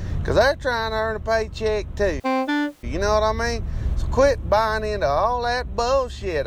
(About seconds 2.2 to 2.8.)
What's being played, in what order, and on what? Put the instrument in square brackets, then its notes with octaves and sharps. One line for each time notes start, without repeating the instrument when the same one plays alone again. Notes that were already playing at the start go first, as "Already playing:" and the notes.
[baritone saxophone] C4
D4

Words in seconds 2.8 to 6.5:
You know what I mean? So quit buying into all that bullshit.